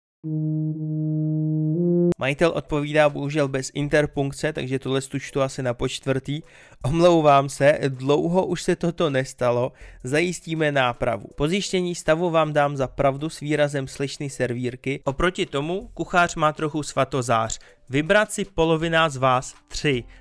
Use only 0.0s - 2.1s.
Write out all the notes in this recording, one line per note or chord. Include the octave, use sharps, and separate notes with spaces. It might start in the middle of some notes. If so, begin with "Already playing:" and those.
D#3
D#3
F3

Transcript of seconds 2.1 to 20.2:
Majitel odpovídá bohužel bez interpunkce, takže tohle stučtu asi na počtvrtý. Omlouvám se, dlouho už se toto nestalo, zajistíme nápravu. Po zjištění stavu vám dám za pravdu s výrazem slečny servírky. Oproti tomu kuchář má trochu svatozář. Vybrat si polovina z vás tři